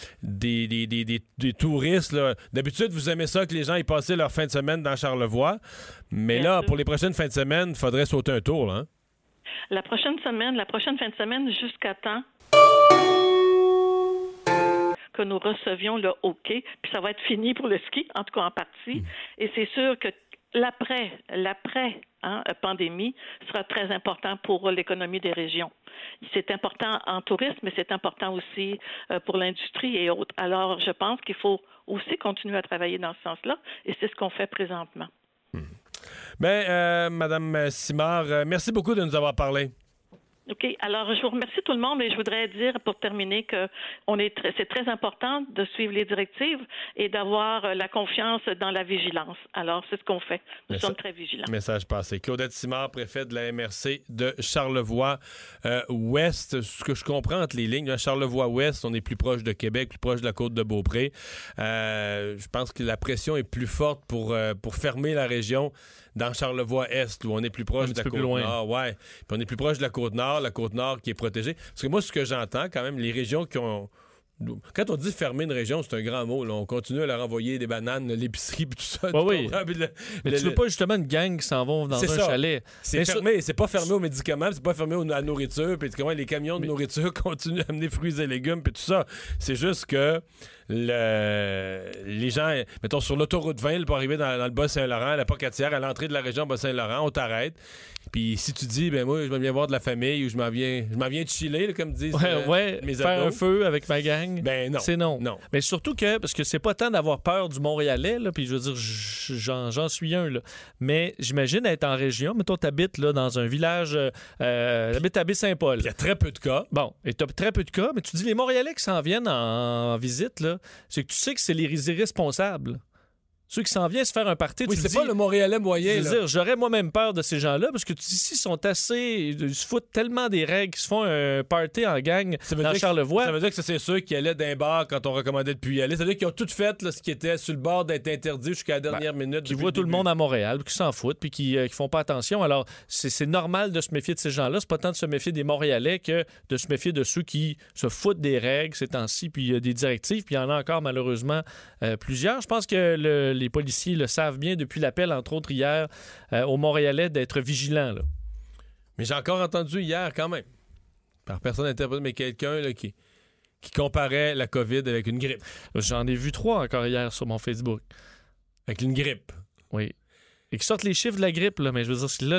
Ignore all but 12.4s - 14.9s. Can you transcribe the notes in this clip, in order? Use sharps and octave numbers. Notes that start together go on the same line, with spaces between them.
D5
F#4
F3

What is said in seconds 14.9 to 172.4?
que nous recevions le OK, puis ça va être fini pour le ski, en tout cas en partie. Et c'est sûr que l'après, l'après hein, pandémie sera très important pour l'économie des régions. C'est important en tourisme, mais c'est important aussi euh, pour l'industrie et autres. Alors, je pense qu'il faut aussi continuer à travailler dans ce sens-là, et c'est ce qu'on fait présentement. Ben, euh, Madame Simard, euh, merci beaucoup de nous avoir parlé. OK. Alors, je vous remercie tout le monde et je voudrais dire pour terminer que on est très- c'est très important de suivre les directives et d'avoir euh, la confiance dans la vigilance. Alors, c'est ce qu'on fait. Nous sommes très vigilants. Message passé. Claudette Simard, préfète de la MRC de Charlevoix-Ouest. Ce que je comprends entre les lignes, à Charlevoix-Ouest, on est plus proche de Québec, plus proche de la côte de Beaupré. Euh, je pense que la pression est plus forte pour, euh, pour fermer la région dans Charlevoix-Est, où on est plus proche Un de la peu côte plus loin. nord. Ouais. Puis on est plus proche de la côte nord, la côte nord qui est protégée. Parce que moi, ce que j'entends quand même, les régions qui ont quand on dit fermer une région, c'est un grand mot. là. On continue à leur envoyer des bananes, l'épicerie, tout ça. Oui. le- Mais le- tu veux pas justement une gang qui s'en vont dans un ça. chalet. c'est fermé, c'est pas fermé aux médicaments, c'est pas fermé à la nourriture, puis comment les camions de Mais- nourriture continuent à amener fruits et légumes, puis tout ça. C'est juste que le, les gens, mettons sur l'autoroute 20, là, pour arriver dans, dans le Bas-Saint-Laurent, à la Pocatière, à l'entrée de la région Bas-Saint-Laurent, on t'arrête. Puis si tu dis, ben moi, je m'en viens voir de la famille ou je m'en viens, je m'en viens de chiller, là, comme disent Ouais, euh, ouais, mes faire un feu avec ma gang. Ben non. C'est non. Non. Mais surtout que, parce que c'est pas tant d'avoir peur du Montréalais, là, puis je veux dire, j'en, suis un, là. Mais j'imagine être en région, mettons, t'habites, là, dans un village, euh, euh, t'habites à Baie-Saint-Paul. Il y a très peu de cas. Bon, et t'as très peu de cas, mais tu dis les Montréalais qui s'en viennent en, en visite, là, c'est que tu sais que c'est les irresponsables. Ceux qui s'en viennent se faire un party, Oui, c'est pas le Montréalais moyen, je veux là. dire, j'aurais moi-même peur de ces gens-là parce que tu dis, ici, ils sont assez. Ils se foutent tellement des règles qu'ils se font un party en gang Ça veut dans dire que- Charlevoix. Ça veut dire que c'est ceux qui allaient d'un bar quand on recommandait de plus y aller. Ça veut dire qu'ils ont tout fait là, ce qui était sur le bord d'être interdit jusqu'à la dernière minute. qui voient tout le monde à Montréal, qui s'en foutent, puis qui, euh, qui font pas attention. Alors, c'est c'est normal de se méfier de ces gens-là. C'est pas tant de se méfier des Montréalais que de se méfier de ceux qui se foutent des règles ces temps-ci, puis euh, des directives. Puis il y en a encore, malheureusement, euh, plusieurs. Je pense que le- les policiers le savent bien depuis l'appel, entre autres, hier, euh, aux Montréalais d'être vigilants. là. Mais j'ai encore entendu hier, quand même, par personne interprète, mais quelqu'un qui, qui comparait la COVID avec une grippe. J'en ai vu trois encore hier sur mon Facebook. Avec une grippe. Oui. Et qui sortent les chiffres de la grippe, là, mais je veux dire, c'est là